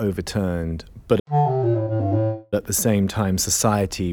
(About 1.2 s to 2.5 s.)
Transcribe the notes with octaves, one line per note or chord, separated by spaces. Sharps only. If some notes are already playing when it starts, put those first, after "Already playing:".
D3
C3
A#2
A2
A2
G2
A2